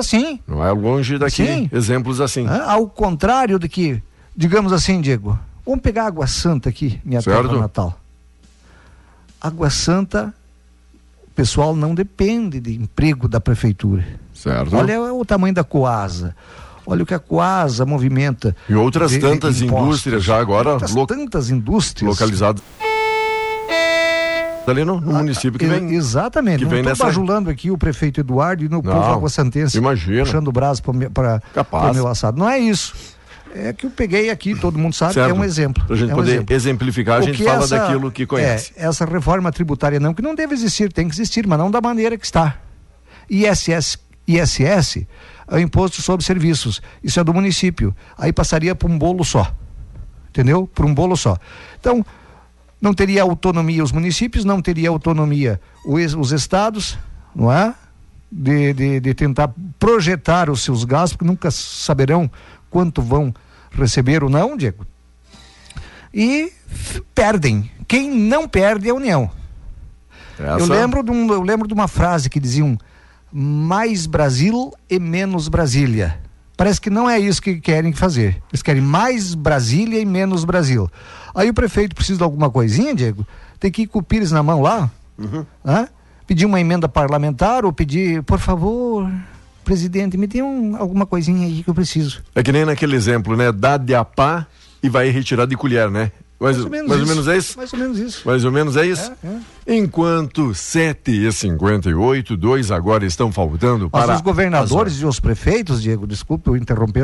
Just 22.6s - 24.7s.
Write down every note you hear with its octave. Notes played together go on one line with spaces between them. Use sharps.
A4
E4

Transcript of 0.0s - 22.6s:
é assim. não é longe daqui. Sim. Exemplos assim. Ah, ao contrário do que, digamos assim, Diego, vamos pegar Água Santa aqui, minha Certo. terra natal. Água Santa, o pessoal não depende de emprego da prefeitura. Certo? Olha o tamanho da Coasa. Olha o que a Coasa movimenta. E outras de- tantas indústrias já agora Outras lo- tantas indústrias. localizadas